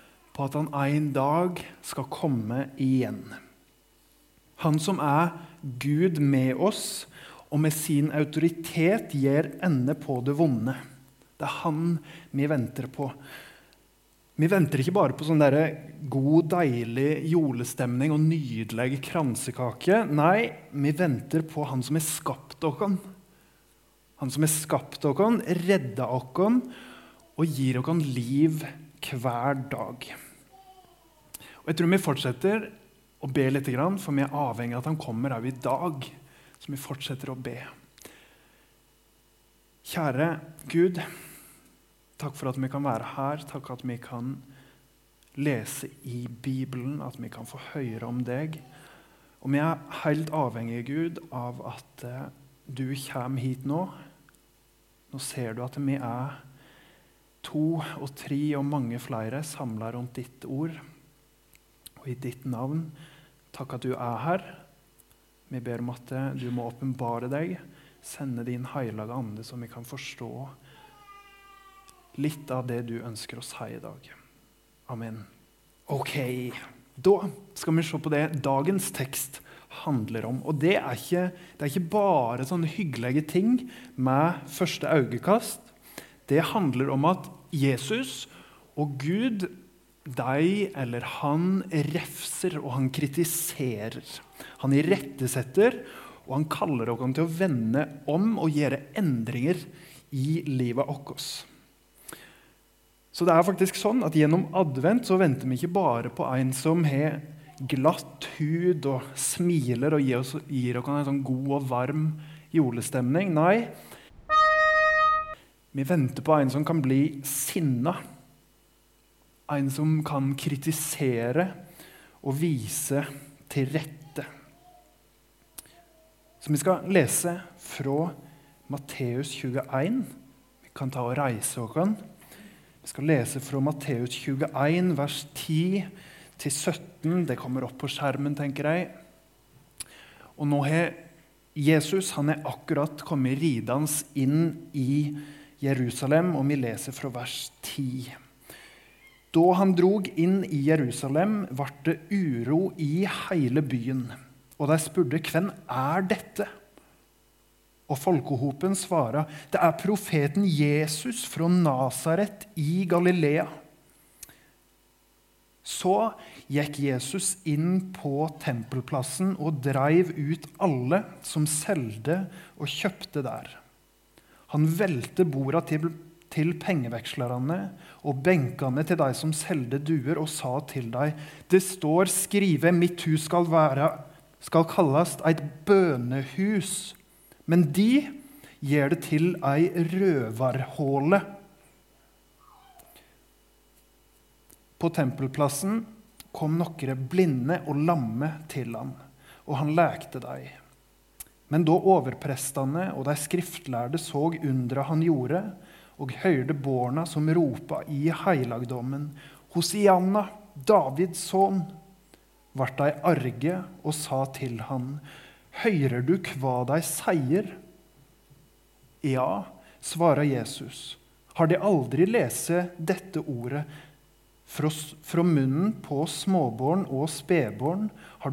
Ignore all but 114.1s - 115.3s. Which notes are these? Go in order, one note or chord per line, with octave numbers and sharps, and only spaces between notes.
D#5